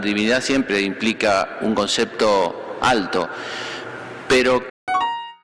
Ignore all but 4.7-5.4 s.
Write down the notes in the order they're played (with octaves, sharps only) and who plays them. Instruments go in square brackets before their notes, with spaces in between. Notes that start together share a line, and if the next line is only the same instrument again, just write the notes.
[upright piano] F#5
C#6
A#5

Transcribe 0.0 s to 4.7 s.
divinidad siempre implica un concepto alto, pero